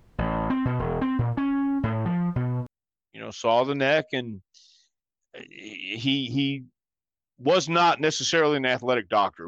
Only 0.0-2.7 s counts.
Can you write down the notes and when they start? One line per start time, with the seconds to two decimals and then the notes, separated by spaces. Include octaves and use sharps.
0.18 A1
0.50 C4
0.65 B2
0.79 E1
1.01 C4
1.19 A#2
1.37 C#4
1.83 A2
2.06 F3
2.36 B2